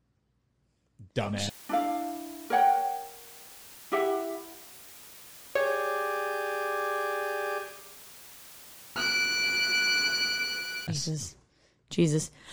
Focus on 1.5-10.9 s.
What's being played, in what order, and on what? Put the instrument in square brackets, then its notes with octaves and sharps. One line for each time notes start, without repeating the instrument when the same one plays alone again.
[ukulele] D4 E4 F5
A#4 C#5 F#5 G5
E4 G4 E5 F#5
[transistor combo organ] G4 G#4 D5 [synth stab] C#5
[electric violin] F#6 D7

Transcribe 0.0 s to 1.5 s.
Dumbass.